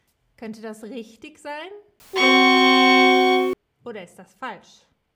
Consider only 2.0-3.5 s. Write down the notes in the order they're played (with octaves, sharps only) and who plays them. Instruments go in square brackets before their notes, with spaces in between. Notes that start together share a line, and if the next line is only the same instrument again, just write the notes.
[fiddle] C4 C#6 [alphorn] F#4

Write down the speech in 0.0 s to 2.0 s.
könnte das richtig sein